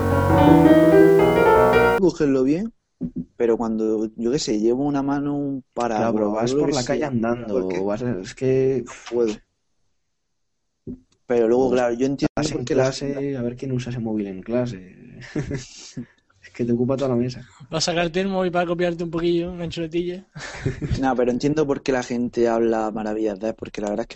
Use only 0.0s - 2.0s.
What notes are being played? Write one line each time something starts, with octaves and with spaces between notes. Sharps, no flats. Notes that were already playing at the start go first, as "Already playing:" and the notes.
Already playing: F#1
C#3 C#4
E2 C#4
D4
E3
E3 D#4
E3
G4
E3
B1 G#4
F3 A#4
A4
B1
B1 A#4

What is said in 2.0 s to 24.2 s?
cogerlo bien, pero cuando, yo qué sé, llevo una mano para Claro, vas por la calle andando, o vas es que puedo. Pero luego, Pues, claro, yo entiendo vas en clase, a ver quién usa ese móvil en clase. que te ocupa toda la mesa. Vas a sacarte el móvil para copiarte un poquillo, una chuletilla. No, pero entiendo por qué la gente habla maravillas de él, porque la verdad es